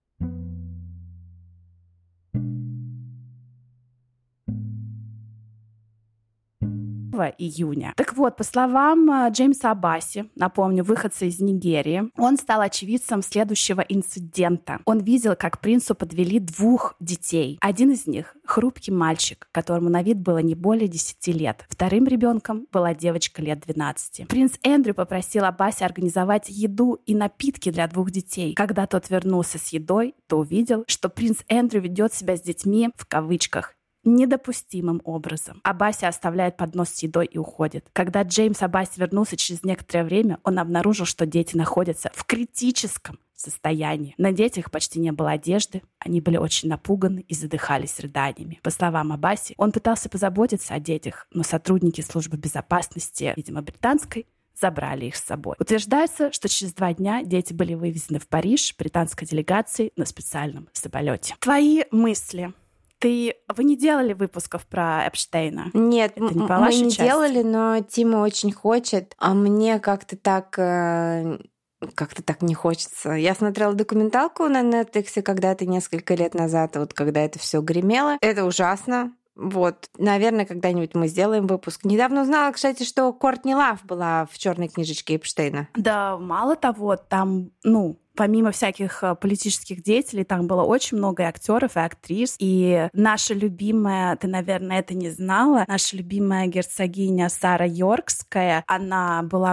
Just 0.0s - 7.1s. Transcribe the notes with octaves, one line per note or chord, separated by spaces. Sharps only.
F2 F3 G#3 B3
B2 G#3 D4
A2 G#3 B3
A2 G#3 B3 D4